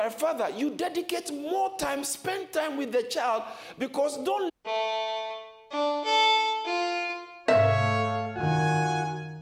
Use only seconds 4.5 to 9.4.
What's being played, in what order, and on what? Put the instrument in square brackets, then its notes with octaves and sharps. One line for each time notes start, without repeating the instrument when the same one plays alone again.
[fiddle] A3
D4
A4
F4
[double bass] G#2 C3 [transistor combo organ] A4 F5 [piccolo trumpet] C#5 [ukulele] E5
[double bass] A3
[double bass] F#2 D#3 [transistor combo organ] F4 F#4 F#5 [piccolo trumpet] G#5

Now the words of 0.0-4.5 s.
a father, you dedicate more time, spend time with the child because don't